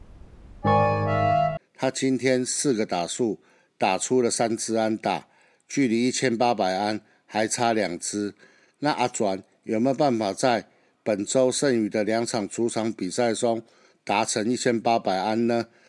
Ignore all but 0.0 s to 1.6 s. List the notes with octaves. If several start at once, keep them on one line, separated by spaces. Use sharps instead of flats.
G#2 D#3 D5 G#5 C#6
E5 F5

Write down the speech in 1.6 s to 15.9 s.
他今天四个打数打出了三支安打，距离一千八百安还差两支。那阿转有没有办法在本周剩余的两场主场比赛中达成一千八百安呢？